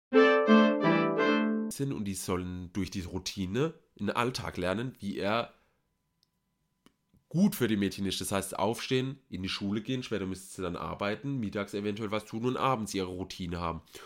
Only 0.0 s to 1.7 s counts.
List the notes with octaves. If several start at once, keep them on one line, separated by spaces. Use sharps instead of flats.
C4 A4 D5
A3 D4 C5
E3 G3 E4 G4 D5
A3 D4 C5